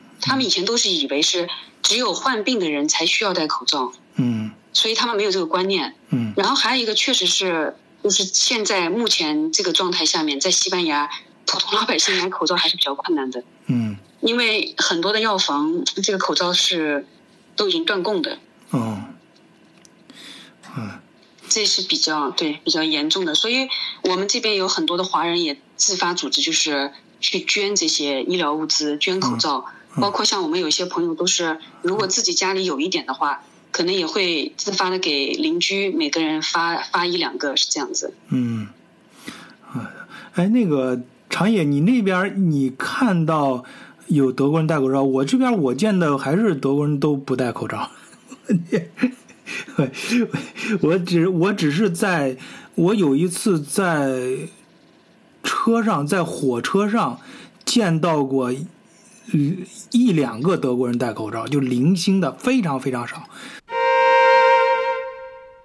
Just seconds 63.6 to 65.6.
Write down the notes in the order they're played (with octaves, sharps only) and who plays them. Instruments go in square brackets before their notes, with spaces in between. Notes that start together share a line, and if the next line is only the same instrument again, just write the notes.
[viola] A#4 C5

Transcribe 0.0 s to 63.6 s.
他们以前都是以为是只有患病的人才需要戴口罩，嗯所以他们没有这个观念。嗯然后还有一个，确实是，就是现在目前这个状态下面，在西班牙，普通老百姓买口罩还是比较困难的，嗯因为很多的药房这个口罩是都已经断供的，哦嗯这是比较对比较严重的。所以我们这边有很多的华人也自发组织，就是去捐这些医疗物资、捐口罩，嗯包括像我们有些朋友都是，如果自己家里有一点的话。可能也会自发的给邻居每个人发发一两个，是这样子。嗯，哎，那个长野，你那边你看到有德国人戴口罩，我这边我见的还是德国人都不戴口罩。我只我只是在我有一次在车上，在火车上见到过一两个德国人戴口罩，就零星的，非常非常少，